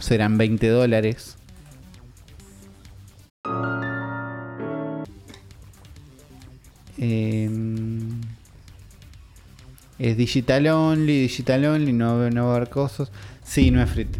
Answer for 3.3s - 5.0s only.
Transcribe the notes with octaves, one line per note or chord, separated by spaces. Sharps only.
A#2 F#3 A3 C#4 D#6
F6
A6
A#5
D#3 A3 C#4